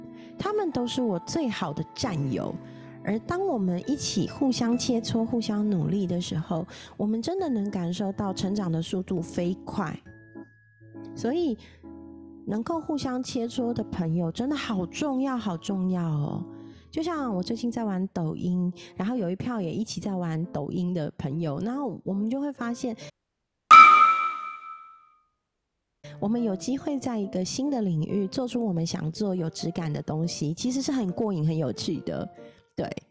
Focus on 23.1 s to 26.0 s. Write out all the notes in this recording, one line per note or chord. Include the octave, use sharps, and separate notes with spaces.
D#6 E6 D7